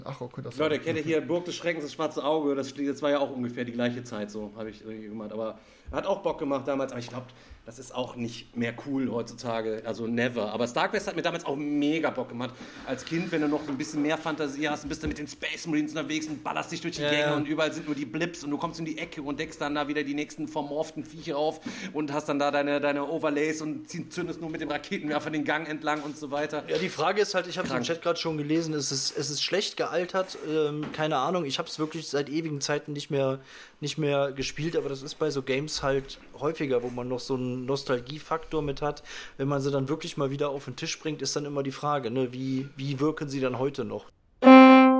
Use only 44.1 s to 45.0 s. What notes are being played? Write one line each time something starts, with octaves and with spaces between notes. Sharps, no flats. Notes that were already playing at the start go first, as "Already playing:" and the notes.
C4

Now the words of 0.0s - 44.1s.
Ach, okay, das Leute, kennt ihr hier Burg des Schreckens, das schwarze Auge? Das, das war ja auch ungefähr die gleiche Zeit, so habe ich irgendwie gemacht. Aber hat auch Bock gemacht damals. Aber ich glaube, das ist auch nicht mehr cool heutzutage. Also never. Aber StarQuest hat mir damals auch mega Bock gemacht. Als Kind, wenn du noch so ein bisschen mehr Fantasie hast, bist du mit den Space Marines unterwegs und ballerst dich durch die Ja, Gänge ja. und überall sind nur die Blips und du kommst in die Ecke und deckst dann da wieder die nächsten vermorften Viecher auf und hast dann da deine, deine Overlays und zündest nur mit dem Raketenwerfer den Gang entlang und so weiter. Ja, die Frage ist halt, ich habe es im. Chat gerade schon gelesen, es ist, es ist schlecht gealtert, ähm, keine Ahnung, ich habe es wirklich seit ewigen Zeiten nicht mehr, nicht mehr gespielt, aber das ist bei so Games halt häufiger, wo man noch so Nostalgiefaktor mit hat. Wenn man sie dann wirklich mal wieder auf den Tisch bringt, ist dann immer die Frage, ne, wie, wie wirken sie dann heute noch?